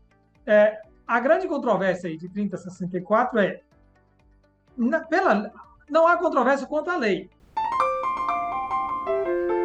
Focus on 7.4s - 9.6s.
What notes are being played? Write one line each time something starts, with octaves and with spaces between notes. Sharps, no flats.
A5
A#5
C6
C5 D6
C6
C6
F5 D6
G5 C6
G5 C6
C6
G4 E5
F4 C5
A4